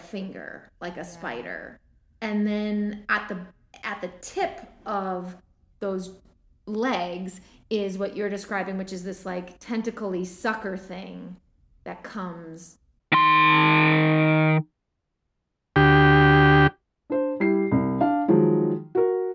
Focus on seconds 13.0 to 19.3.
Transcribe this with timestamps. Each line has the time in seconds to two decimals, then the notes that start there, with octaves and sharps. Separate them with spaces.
13.12 D#3 C6
15.76 D2 G4
17.10 D4 C5
17.40 G3 E4 G4 C7
17.72 C2
18.01 D4 F5
18.28 D#3 F3 F#3 G#3
18.95 F#4 A#4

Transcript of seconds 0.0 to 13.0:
finger like a spider. And then at the at the tip of those legs is what you're describing which is this like tentacly sucker thing that comes